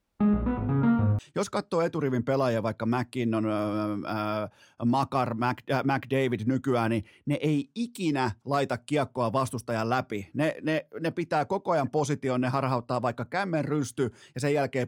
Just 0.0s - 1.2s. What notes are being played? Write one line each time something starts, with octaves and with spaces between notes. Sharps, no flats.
G#3
A#1
B3
G#1
C#3
A#3
G#2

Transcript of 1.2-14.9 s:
Jos katsoo eturivin pelaajia, vaikka McKinnon, äh, Makar, Mac, äh, McDavid nykyään, niin ne ei ikinä laita kiekkoa vastustajan läpi. Ne, ne, ne pitää koko ajan position, ne harhauttaa vaikka kämmen rysty ja sen jälkeen